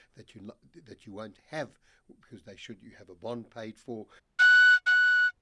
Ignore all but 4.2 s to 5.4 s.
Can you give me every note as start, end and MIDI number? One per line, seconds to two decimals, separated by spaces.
4.39 4.75 90
4.86 5.27 90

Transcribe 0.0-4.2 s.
that you that you won't have because they should you have a bond paid for,